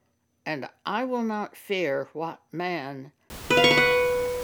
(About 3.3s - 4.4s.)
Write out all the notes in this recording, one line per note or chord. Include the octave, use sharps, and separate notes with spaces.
B4
F5
C#6
B4
F#5